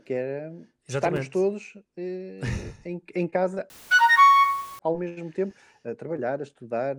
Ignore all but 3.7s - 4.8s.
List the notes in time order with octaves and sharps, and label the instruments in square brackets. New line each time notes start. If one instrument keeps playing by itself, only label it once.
[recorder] F#6
A#5
A#6
C#6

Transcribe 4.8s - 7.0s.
ao mesmo tempo, a trabalhar, a estudar,